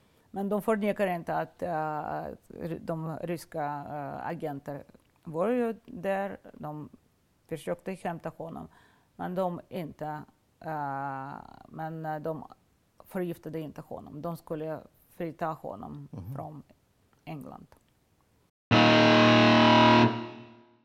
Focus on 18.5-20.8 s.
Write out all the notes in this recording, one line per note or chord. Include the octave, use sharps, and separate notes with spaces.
A#2 D#4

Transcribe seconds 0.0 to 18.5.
Men de förnekar inte att uh, de ryska uh, agenter var ju där. De försökte hämta honom, men de inte. Uh, men de förgiftade inte honom. De skulle frita honom mm från England.